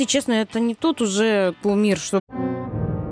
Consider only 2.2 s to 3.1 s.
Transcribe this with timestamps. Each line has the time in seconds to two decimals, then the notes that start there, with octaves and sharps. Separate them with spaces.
2.32 F#2 B2 F#3 C4
2.69 G#1 D2 G2 A#2 D#3 F3